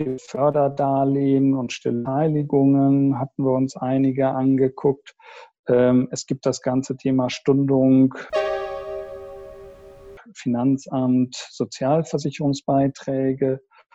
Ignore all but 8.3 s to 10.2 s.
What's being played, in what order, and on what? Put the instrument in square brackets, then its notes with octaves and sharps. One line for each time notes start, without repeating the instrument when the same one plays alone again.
[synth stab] G4 C#5 D#5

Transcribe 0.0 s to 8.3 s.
Förderdarlehen und Stillheiligungen, hatten wir uns einige angeguckt. Ähm, es gibt das ganze Thema Stundung,